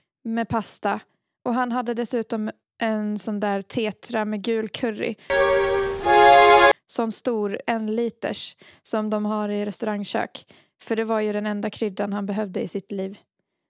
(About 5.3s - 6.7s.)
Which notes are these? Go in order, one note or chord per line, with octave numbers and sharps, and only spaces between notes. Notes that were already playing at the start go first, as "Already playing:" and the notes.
Already playing: G4 A#4 C#5
F4 G#4 C#5 F5 G#5